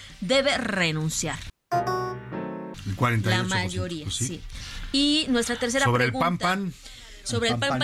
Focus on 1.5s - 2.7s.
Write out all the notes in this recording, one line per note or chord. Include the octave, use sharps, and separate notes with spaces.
C2 B2 G3 F4
F#4
D#3 F#3 A3 C4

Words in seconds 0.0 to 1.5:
debe renunciar.